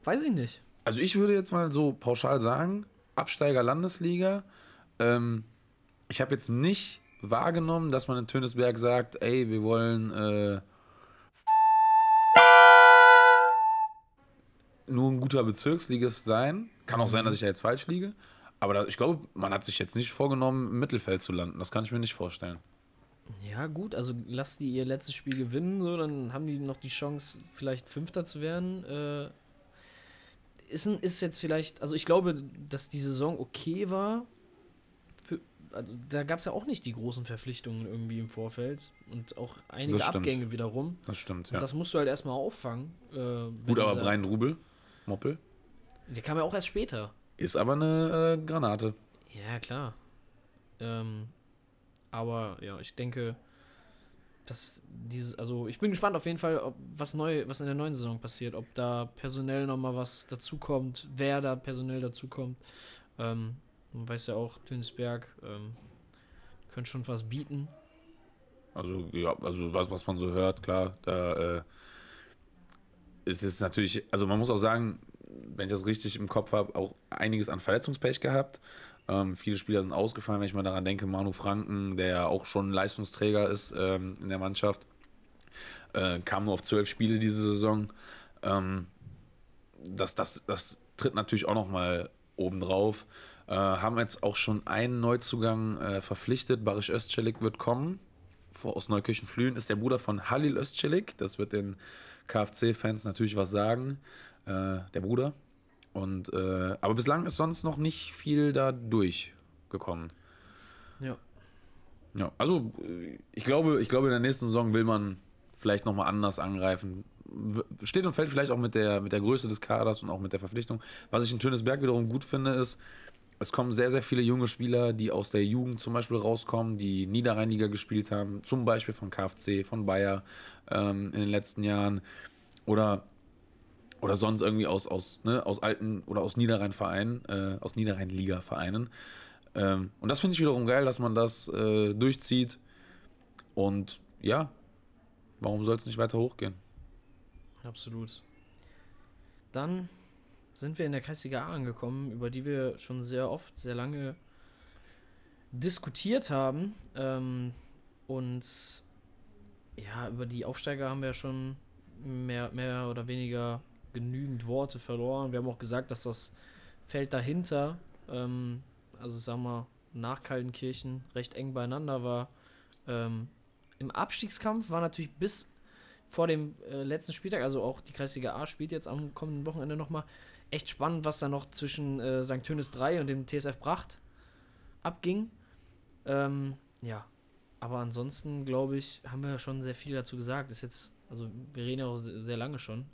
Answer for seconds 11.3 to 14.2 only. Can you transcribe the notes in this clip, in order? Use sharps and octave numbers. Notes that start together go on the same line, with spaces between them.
A5
B4 F5 G5 D6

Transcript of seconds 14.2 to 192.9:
nur ein guter Bezirksligist sein. Kann auch sein, dass ich da jetzt falsch liege. Aber da, ich glaube, man hat sich jetzt nicht vorgenommen, im Mittelfeld zu landen. Das kann ich mir nicht vorstellen. Ja, gut, also lass die ihr letztes Spiel gewinnen, so, dann haben die noch die Chance, vielleicht Fünfter zu werden. Äh, ist, ist jetzt vielleicht, also ich glaube, dass die Saison okay war. Also da gab es ja auch nicht die großen Verpflichtungen irgendwie im Vorfeld und auch einige. Abgänge wiederum. Das stimmt, Und ja. das musst du halt erstmal auffangen. Äh, Gut, aber Brian Rubel, Moppel, Der kam ja auch erst später. ist aber eine äh, Granate. Ja, klar. Ähm, aber ja, ich denke, dass dieses, also ich bin gespannt auf jeden Fall, ob was neu, was in der neuen Saison passiert, ob da personell nochmal was dazukommt, wer da personell dazukommt. Ähm, man weiß ja auch, Tönsberg ähm, könnte schon was bieten. Also, ja, also was, was man so hört, klar, da äh, ist es natürlich, also man muss auch sagen, wenn ich das richtig im Kopf habe, auch einiges an Verletzungspech gehabt. Ähm, viele Spieler sind ausgefallen, wenn ich mal daran denke, Manu Franken, der ja auch schon Leistungsträger ist ähm, in der Mannschaft, äh, kam nur auf zwölf Spiele diese Saison. Ähm, das, das, das tritt natürlich auch nochmal oben drauf. Äh, haben jetzt auch schon einen Neuzugang äh, verpflichtet. Barisch Özcelik wird kommen. Aus Neukirchen-Flühen ist der Bruder von Halil Özcelik. Das wird den KFC-Fans natürlich was sagen. Äh, der Bruder. Und, äh, aber bislang ist sonst noch nicht viel da durchgekommen. Ja. Ja, also ich glaube, ich glaube, in der nächsten Saison will man vielleicht nochmal anders angreifen. Steht und fällt vielleicht auch mit der, mit der Größe des Kaders und auch mit der Verpflichtung. Was ich in Tönesberg wiederum gut finde, ist, es kommen sehr, sehr viele junge Spieler, die aus der Jugend zum Beispiel rauskommen, die Niederrheinliga gespielt haben, zum Beispiel von KfC, von Bayer ähm, in den letzten Jahren oder, oder sonst irgendwie aus, aus, ne, aus alten oder aus Niederrhein-Vereinen, äh, aus Niederrhein-Liga-Vereinen. Ähm, und das finde ich wiederum geil, dass man das äh, durchzieht. Und ja, warum soll es nicht weiter hochgehen? Absolut. Dann sind wir in der Kreisliga A angekommen, über die wir schon sehr oft, sehr lange diskutiert haben. Ähm, und ja, über die Aufsteiger haben wir schon mehr, mehr oder weniger genügend Worte verloren. Wir haben auch gesagt, dass das Feld dahinter, ähm, also sagen wir nach Kaltenkirchen, recht eng beieinander war. Ähm, Im Abstiegskampf war natürlich bis vor dem äh, letzten Spieltag, also auch die Kreisliga A spielt jetzt am kommenden Wochenende nochmal, echt spannend, was da noch zwischen äh, St. Tönis 3 und dem TSF Bracht abging. Ähm, ja, aber ansonsten, glaube ich, haben wir schon sehr viel dazu gesagt. Ist jetzt, also wir reden ja auch sehr, sehr lange schon.